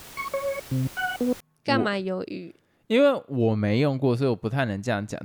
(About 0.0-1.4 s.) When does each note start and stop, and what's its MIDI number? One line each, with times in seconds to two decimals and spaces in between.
0.17 0.28 85
0.33 0.59 73
0.71 0.87 48
0.97 1.16 78
1.21 1.32 59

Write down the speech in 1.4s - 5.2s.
干嘛犹豫？因为我没用过，所以我不太能这样讲。